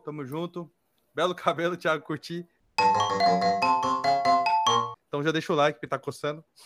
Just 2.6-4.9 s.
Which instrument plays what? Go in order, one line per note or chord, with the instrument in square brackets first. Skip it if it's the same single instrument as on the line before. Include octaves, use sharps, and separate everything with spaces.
[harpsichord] G2 [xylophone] A5
[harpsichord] G#2
[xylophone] C#6
[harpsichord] G2
[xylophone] F5
[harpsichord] F#2
[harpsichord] G2 [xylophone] F5
[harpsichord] C3 [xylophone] A5
[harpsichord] C3 [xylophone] C#6
[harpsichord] C#3 [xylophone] F5
[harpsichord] C3 [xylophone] F5
[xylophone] A5
[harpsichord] A#2 [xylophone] C#6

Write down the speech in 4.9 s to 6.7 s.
Então já deixa o like, que tá coçando.